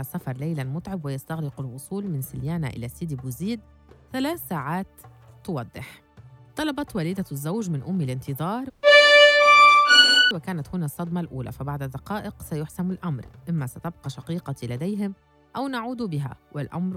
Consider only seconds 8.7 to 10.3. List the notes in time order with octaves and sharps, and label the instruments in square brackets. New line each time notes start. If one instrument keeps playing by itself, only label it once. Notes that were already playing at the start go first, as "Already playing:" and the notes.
[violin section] D5
D6
F#6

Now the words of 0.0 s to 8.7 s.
السفر ليلا متعب ويستغرق الوصول من سليانا إلى سيدي بوزيد ثلاث ساعات توضح. طلبت والدة الزوج من أمي الانتظار